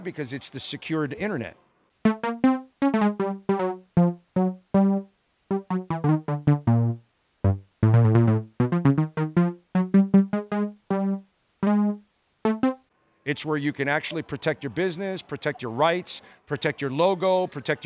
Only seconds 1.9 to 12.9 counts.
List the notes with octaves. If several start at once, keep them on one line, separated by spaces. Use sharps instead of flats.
A3
A#3
C4
C#4
A3
G#3
G3
G3
F#3
F3
F#3
G3
G3
F#3
E3
D3
D#3
D3
D3
A#2
G2
A2
A#2
A2
A#2
A2
B2
F3
C#3
D#3
D#3
F3
F#3
G3
G3
G#3
G#3
G3
G3
G#3
A3
C4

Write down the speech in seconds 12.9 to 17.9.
It's where you can actually protect your business, protect your rights, protect your logo, protect